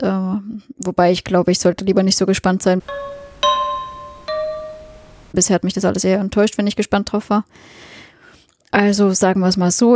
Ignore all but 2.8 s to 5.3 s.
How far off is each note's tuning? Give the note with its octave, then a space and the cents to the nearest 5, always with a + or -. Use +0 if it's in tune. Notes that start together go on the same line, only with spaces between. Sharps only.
C#5 +35 C#6 -15
D5 +0 C6 +0
D#5 +0 D6 +0